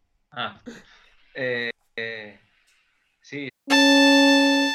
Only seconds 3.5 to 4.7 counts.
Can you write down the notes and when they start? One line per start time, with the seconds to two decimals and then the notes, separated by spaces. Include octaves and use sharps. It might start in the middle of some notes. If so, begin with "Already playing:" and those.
3.70 C#4 A5